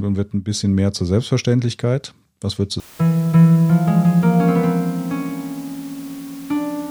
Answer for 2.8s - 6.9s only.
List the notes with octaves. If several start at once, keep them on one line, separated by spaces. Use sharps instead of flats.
E3
E3
F3
G#3
G#3
A#3
C#4
C4
B3
C4
C#4
D4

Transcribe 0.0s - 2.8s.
und wird ein bisschen mehr zur Selbstverständlichkeit? Was würdest du